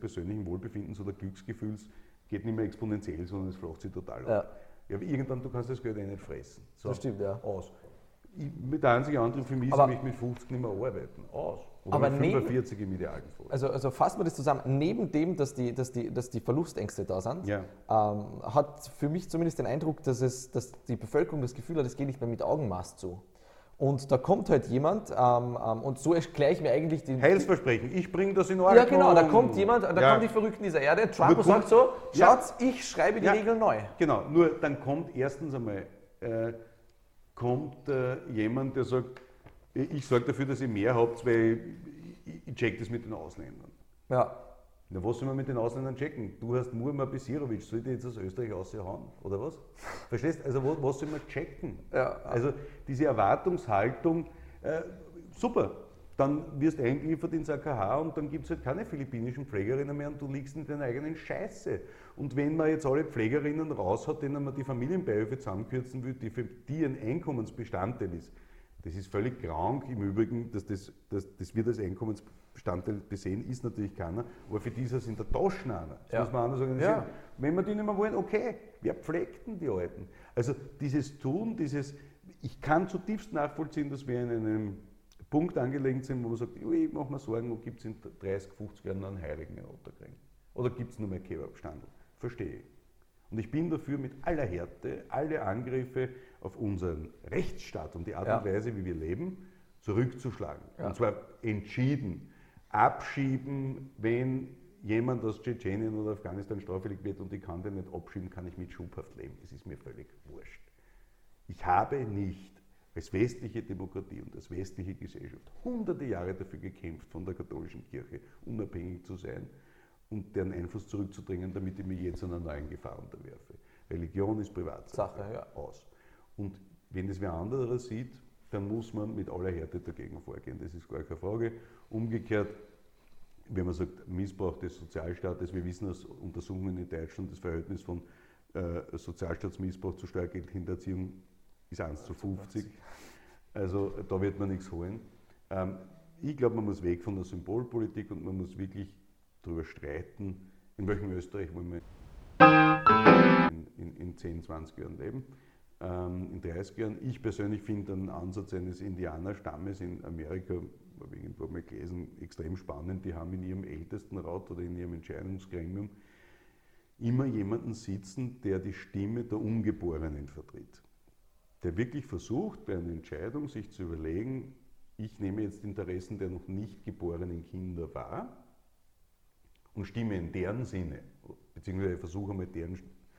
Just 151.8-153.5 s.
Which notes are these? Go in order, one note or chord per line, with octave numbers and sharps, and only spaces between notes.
D#3 C5 G5 D#6 G#6 E7
A2 E6
E3 F3 G3 B3 C4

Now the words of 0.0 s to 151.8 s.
persönlichen Wohlbefindens oder Glücksgefühls, geht nicht mehr exponentiell, sondern es flacht sich total ja. ab. Ja, aber irgendwann, du kannst das Geld eh nicht fressen. So, das stimmt, ja. Aus. Ich, mit der einzige andere für mich ist, ich mit 50 nicht mehr arbeiten. Aus. Oder aber mit 45 neben, im idealen Fall. Also, also fassen wir das zusammen. Neben dem, dass die, dass die, dass die Verlustängste da sind, ja. ähm, hat für mich zumindest den Eindruck, dass, es, dass die Bevölkerung das Gefühl hat, es geht nicht mehr mit Augenmaß zu. Und da kommt halt jemand ähm, ähm, und so erkläre ich mir eigentlich den. Heilsversprechen, ich bringe das in Ordnung. Ja, genau, da kommt jemand, da ja. kommen die Verrückten dieser Erde. Trump und sagt so: Schaut, ja. ich schreibe die. Regeln neu. Genau, nur dann kommt erstens einmal äh, kommt, äh, jemand, der sagt: Ich sorge dafür, dass ihr mehr habt, weil ich, ich check das mit den Ausländern. Ja. Na, was soll man mit den Ausländern checken? Du hast Murma Besirovic, soll ich jetzt aus Österreich aushauen? Oder was? Verstehst Also, was, was soll man checken? Ja. Also, diese Erwartungshaltung, äh, super, dann wirst du eingeliefert ins AKH und dann gibt es halt keine philippinischen Pflegerinnen mehr und du liegst in deiner eigenen Scheiße. Und wenn man jetzt alle Pflegerinnen raus hat, denen man die Familienbeihilfe zusammenkürzen will, die für die ein Einkommensbestandteil ist, das ist völlig krank im Übrigen, dass das, dass, das wird als Einkommensbestandteil besehen, ist natürlich keiner, aber für die ist es in der Tasche einer. Das ja. muss man anders organisieren. Ja. Wenn wir die nicht mehr wollen, okay, wer pflegt denn die Alten? Also dieses Tun, dieses, ich kann zutiefst nachvollziehen, dass wir in einem Punkt angelegt sind, wo man sagt, ich mache mir Sorgen, wo gibt es in 30, 50 Jahren einen Heiligen in Otterkring? Oder gibt es nur mehr Kebabstandel? Verstehe ich. Und ich bin dafür, mit aller Härte alle Angriffe auf unseren Rechtsstaat und die Art ja. und Weise, wie wir leben, zurückzuschlagen. Ja. Und zwar entschieden. Abschieben, wenn jemand aus Tschetschenien oder Afghanistan straffällig wird und ich kann den nicht abschieben, kann ich mit Schubhaft leben. Es ist mir völlig wurscht. Ich habe nicht als westliche Demokratie und als westliche Gesellschaft hunderte Jahre dafür gekämpft, von der katholischen Kirche unabhängig zu sein und deren Einfluss zurückzudrängen, damit ich mich jetzt einer neuen Gefahr unterwerfe. Religion ist Privatsache. Sache, ja. Aus. Und wenn es wer anderer sieht, dann muss man mit aller Härte dagegen vorgehen. Das ist gar keine Frage. Umgekehrt, wenn man sagt, Missbrauch des Sozialstaates, wir wissen aus Untersuchungen in Deutschland, das Verhältnis von äh, Sozialstaatsmissbrauch zu Steuergeldhinterziehung ist 1 zu 50. Also da wird man nichts holen. Ähm, ich glaube, man muss weg von der Symbolpolitik und man muss wirklich darüber streiten, in welchem Österreich wollen wir